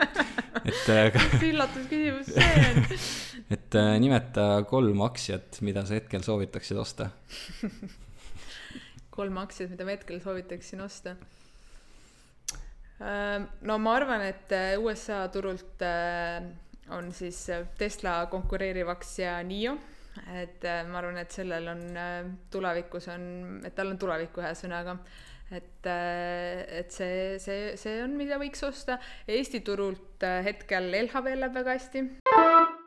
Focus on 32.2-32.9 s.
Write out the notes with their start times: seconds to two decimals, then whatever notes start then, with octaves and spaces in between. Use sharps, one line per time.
32.26 C5
32.32 A4
32.37 E4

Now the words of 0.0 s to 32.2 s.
et mis üllatusküsimus see on? et nimeta kolm aktsiat, mida sa hetkel soovitaksid osta kolm aktsiat, mida ma hetkel soovitaksin osta. No ma arvan, et äh, USA turult äh, on siis äh, Tesla konkureeriv aktsia NIO, et ma arvan, et sellel on tulevikus on, et tal on tulevik ühesõnaga et, et see, see, see on, mida võiks osta. Eesti turult hetkel LHV läheb väga hästi,